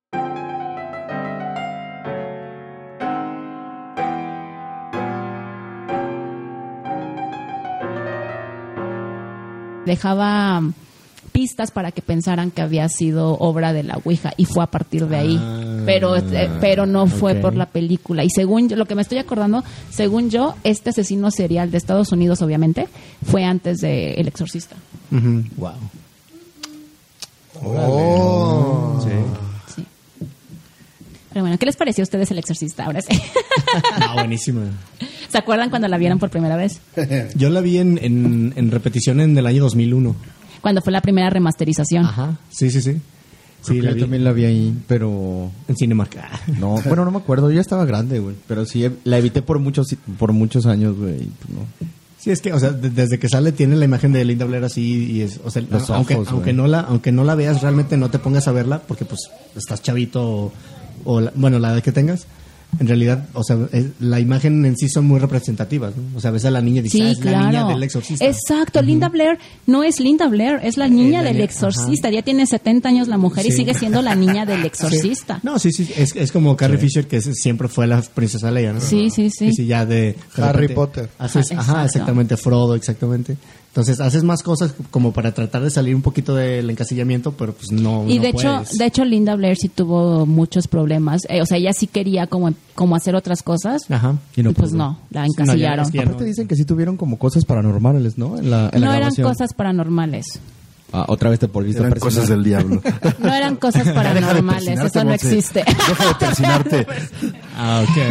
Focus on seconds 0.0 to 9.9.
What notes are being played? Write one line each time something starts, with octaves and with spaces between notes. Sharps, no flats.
D3 F3 G#3 C4 G5
G5
G#5
G5
F#5
E5
E5
D3 G3 C4 D#5
E5
F#5
F5
C#3 F#3 A3
D#3 G#3 C4 F#5
E3 G#3 B3 G5
A#2 G3 B3 G#5
C3 F3 A#3 C#4 G5
C3 D#3 F#3 G5
G#5
G5
G#5
G5
F#5
A#2 F#3 B3 C5
D5
D#5
D5
D#5
E5
A#2 G3 A#3 C#4